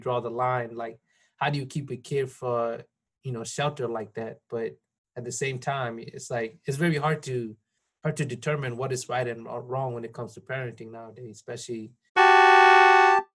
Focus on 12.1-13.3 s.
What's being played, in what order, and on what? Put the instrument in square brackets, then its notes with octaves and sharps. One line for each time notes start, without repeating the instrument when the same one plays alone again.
[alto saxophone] F#4 [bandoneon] G4 A5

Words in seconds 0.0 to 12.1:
draw the line? Like how do you keep a kid for, you know, shelter like that? But at the same time, it's like it's very hard to hard to determine what is right and wrong when it comes to parenting nowadays, especially